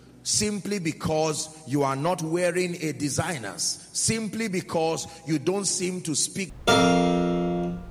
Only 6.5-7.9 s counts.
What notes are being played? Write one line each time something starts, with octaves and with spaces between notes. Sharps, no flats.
F2 A#4 F5 D6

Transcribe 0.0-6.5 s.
simply because you are not wearing a designer's, simply because you don't seem to speak